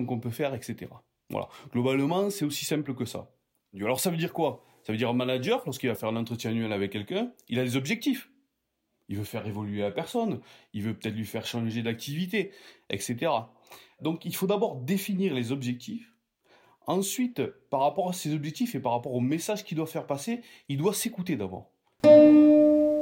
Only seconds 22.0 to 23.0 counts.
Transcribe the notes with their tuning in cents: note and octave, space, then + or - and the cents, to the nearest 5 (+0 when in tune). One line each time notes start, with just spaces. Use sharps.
D4 +40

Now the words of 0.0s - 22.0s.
qu'on peut faire, etc. Voilà. Globalement, c'est aussi simple que ça. Alors ça veut dire quoi? Ça veut dire un manager, lorsqu'il va faire un entretien annuel avec quelqu'un, il a des objectifs. Il veut faire évoluer la personne, il veut peut-être lui faire changer d'activité, etc. Donc il faut d'abord définir les objectifs. Ensuite, par rapport à ces objectifs et par rapport au message qu'il doit faire passer, il doit s'écouter d'abord.